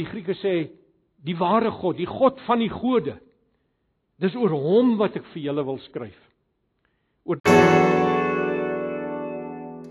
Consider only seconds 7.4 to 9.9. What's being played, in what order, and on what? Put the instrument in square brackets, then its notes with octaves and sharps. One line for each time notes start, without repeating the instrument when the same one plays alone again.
[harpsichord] E2 F#3 C#5 [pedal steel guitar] D4 F#4 A4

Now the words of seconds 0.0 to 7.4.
die Grieke sê die ware God, die God van die gode. Dis oor hom wat ek vir julle wil skryf. Oor